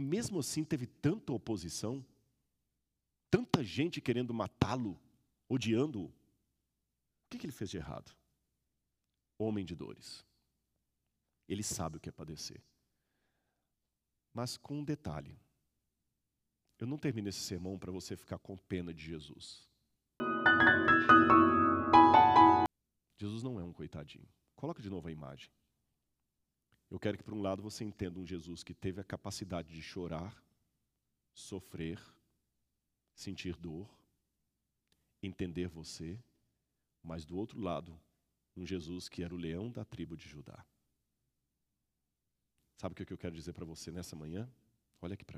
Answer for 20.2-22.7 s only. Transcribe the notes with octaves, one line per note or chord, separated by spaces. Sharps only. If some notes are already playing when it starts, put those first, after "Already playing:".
Already playing: D#6 F#6
F#6 A6
G#6
F#6 A6
E6 G#6
D#6 F#6
C#6 E6
G#5 B5
F#5 A5
G#5 B5